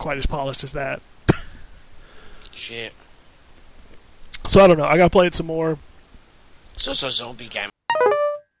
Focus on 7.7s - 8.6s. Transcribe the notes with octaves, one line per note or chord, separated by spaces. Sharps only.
A#5
D#5
B4
G#4
D5